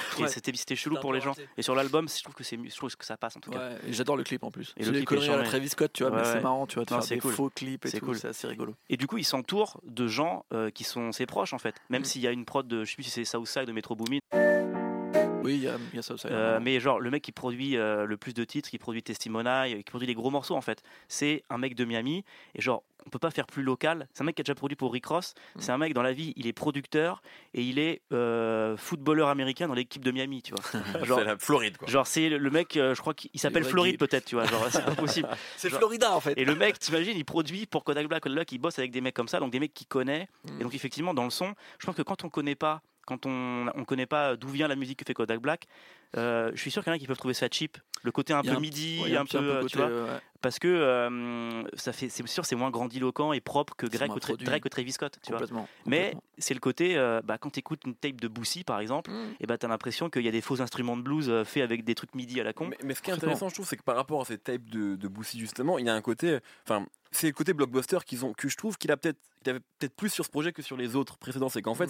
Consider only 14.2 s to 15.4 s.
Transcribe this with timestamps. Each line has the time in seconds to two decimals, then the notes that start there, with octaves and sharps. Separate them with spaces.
14.32 F#3 A#3 D4 D5
14.73 F#3 A#3 D4
15.14 F3 A#3 D#4 G#4 D#5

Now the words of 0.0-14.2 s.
Et Ouais. c'était c'était chelou pour les gens. Et sur l'album, je trouve que c'est mieux- je trouve que ça passe en tout cas. J'adore le clip en plus. Et le clip. Travis Scott, tu vois, c'est marrant, tu vois, de faire c'est des faux clips et C'est tout, cool. c'est assez rigolo. Et du coup, il s'entoure de gens euh, qui sont ses proches en fait. Même Mm. s'il y a une prod de, je sais plus si c'est Southside de Metro Boomin.